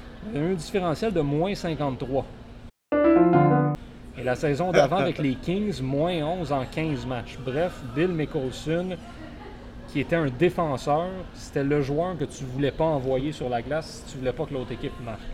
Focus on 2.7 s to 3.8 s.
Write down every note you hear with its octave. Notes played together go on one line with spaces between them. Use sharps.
D4
E4
F3 F4
D3 F4
B3